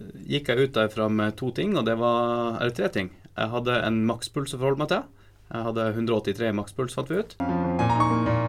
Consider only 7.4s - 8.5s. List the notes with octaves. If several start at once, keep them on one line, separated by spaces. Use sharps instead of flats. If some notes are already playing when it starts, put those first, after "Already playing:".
Already playing: F2 C#4 F5
F3
F2
A#2 G#5
A#5
D#4 C#6
A#3
A#2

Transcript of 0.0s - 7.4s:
gikk jeg ut derfra med to ting, og det var Eller tre ting. Jeg hadde en makspuls å forholde meg til. Jeg hadde 183 makspuls, fant vi ut.